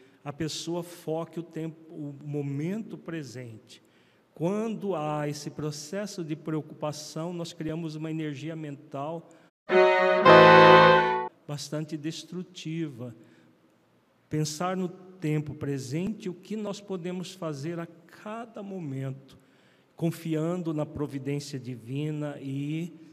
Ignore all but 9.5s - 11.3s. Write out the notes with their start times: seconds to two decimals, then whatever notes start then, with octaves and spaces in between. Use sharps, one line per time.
9.69 F#3 D#5
10.25 A1 E3 A3 F#4 B4 C5 D#5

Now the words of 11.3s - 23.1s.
bastante destrutiva. Pensar no tempo presente, o que nós podemos fazer a cada momento, confiando na providência divina e,